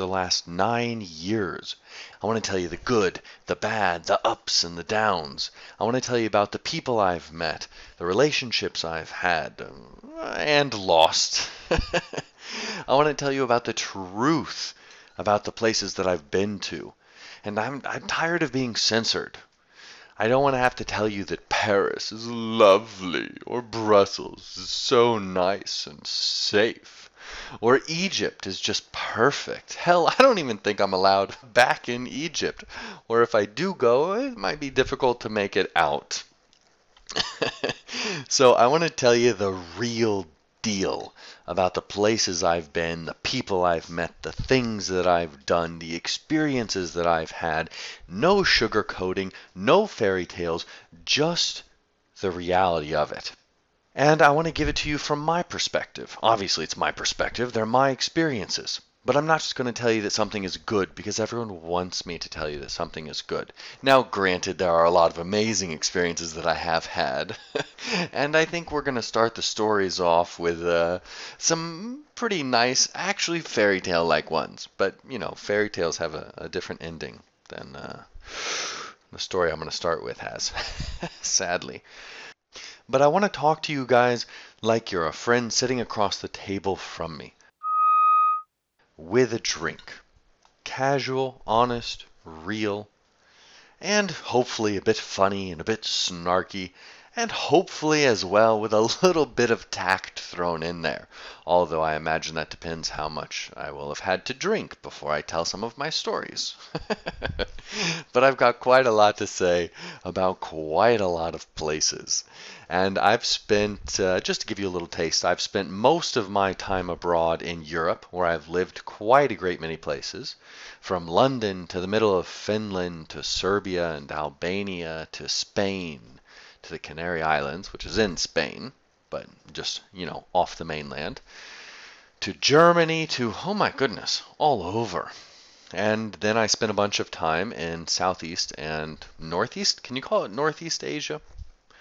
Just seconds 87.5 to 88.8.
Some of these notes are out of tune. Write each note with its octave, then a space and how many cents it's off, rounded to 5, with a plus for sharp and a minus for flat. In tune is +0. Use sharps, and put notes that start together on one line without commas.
D#6 +10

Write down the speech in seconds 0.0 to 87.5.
the last nine years. I want to tell you the good, the bad, the ups and the downs. I want to tell you about the people I've met, the relationships I've had uh, and lost. I want to tell you about the truth about the places that I've been to. And I'm, I'm tired of being censored. I don't want to have to tell you that Paris is lovely, or Brussels is so nice and safe, or Egypt is just perfect. Hell, I don't even think I'm allowed back in Egypt, or if I do go, it might be difficult to make it out. so I want to tell you the real deal about the places I've been, the people I've met, the things that I've done, the experiences that I've had. No sugarcoating, no fairy tales, just the reality of it. And I want to give it to you from my perspective. Obviously, it's my perspective, they're my experiences. But I'm not just going to tell you that something is good because everyone wants me to tell you that something is good. Now, granted, there are a lot of amazing experiences that I have had. and I think we're going to start the stories off with uh, some pretty nice, actually fairy tale like ones. But, you know, fairy tales have a, a different ending than uh, the story I'm going to start with has, sadly. But I want to talk to you guys like you're a friend sitting across the table from me